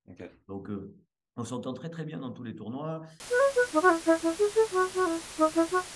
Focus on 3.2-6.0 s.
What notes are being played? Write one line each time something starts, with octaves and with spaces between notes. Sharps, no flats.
B4
C#5
B4
D#4
F#4
E4
E4
E4
G#4
A4
F#4
F#4
E4
D#4
E4
F#4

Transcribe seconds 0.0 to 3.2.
Donc, euh, on s'entend très très bien dans tous les tournois.